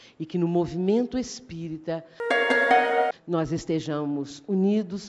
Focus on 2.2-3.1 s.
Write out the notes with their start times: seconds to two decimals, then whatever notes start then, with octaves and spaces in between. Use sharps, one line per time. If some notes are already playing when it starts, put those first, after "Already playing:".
Already playing: A#4
2.30 C#5 F5
2.50 C#5 F5
2.71 D#5 F#5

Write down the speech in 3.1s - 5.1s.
nós estejamos unidos,